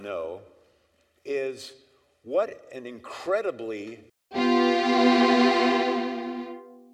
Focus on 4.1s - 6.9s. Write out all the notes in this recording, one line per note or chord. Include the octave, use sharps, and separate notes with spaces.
B3 F4 G4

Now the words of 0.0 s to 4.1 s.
know is what an incredibly